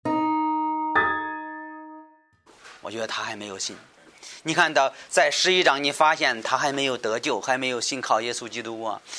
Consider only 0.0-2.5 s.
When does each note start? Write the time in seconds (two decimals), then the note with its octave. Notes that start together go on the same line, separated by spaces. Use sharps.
0.05 D#4
0.96 D#6 G#6 A6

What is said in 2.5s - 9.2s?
我觉得他还没有信。你看到在十一章，你发现他还没有得救，还没有信靠耶稣基督啊，